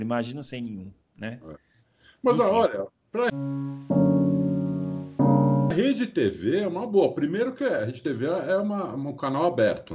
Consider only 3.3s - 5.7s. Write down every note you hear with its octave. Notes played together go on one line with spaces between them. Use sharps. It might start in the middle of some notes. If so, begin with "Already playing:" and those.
Already playing: C#3 C#4
F#2 D3 A#3 C#4
C#3 G3 A#3 D4